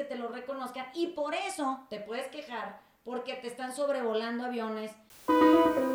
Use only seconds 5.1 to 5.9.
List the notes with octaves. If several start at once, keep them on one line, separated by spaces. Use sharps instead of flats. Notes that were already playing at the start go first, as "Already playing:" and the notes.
D#4 B4
D#4
E4
D#4
C4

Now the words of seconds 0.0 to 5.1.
que te lo reconozcan y por eso te puedes quejar porque te están sobrevolando aviones